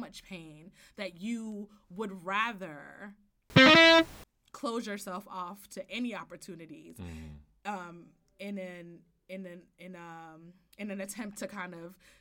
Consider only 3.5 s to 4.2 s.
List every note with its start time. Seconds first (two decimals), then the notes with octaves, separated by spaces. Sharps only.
3.57 C4
3.66 D#4
3.75 E4